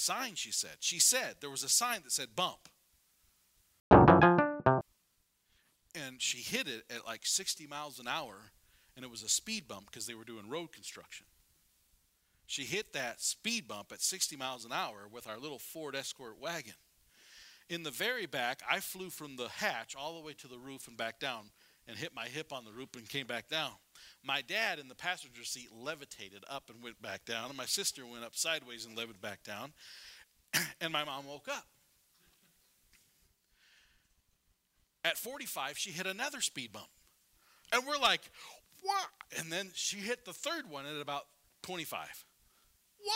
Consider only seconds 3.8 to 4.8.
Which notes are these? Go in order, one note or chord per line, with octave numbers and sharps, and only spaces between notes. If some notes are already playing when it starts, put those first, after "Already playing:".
C#2 F#2 A#2 D3 D#3
F#2 E3 F3
F3 G#5
D4
C3